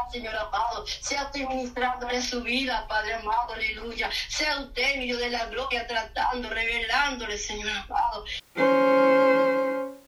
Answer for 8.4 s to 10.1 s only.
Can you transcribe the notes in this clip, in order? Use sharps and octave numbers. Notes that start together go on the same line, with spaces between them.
C#4 C5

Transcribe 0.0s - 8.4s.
Señor amado. Sea usted ministrándole su vida, Padre amado, aleluya. Sea usted, mi Dios de la gloria, tratando, revelándole, Señor amado.